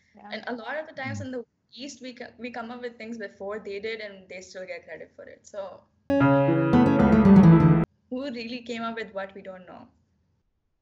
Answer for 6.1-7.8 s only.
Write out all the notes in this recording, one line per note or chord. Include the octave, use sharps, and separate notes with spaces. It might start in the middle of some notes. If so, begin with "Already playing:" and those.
Already playing: C#4
C#3
E3
A3 B3
C#4
C#2 B3
A3
G3 A3
F#3
E3
E4
D3